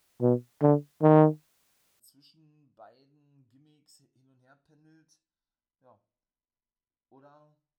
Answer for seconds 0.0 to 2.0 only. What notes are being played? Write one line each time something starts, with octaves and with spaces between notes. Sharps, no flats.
B2
D3
D#3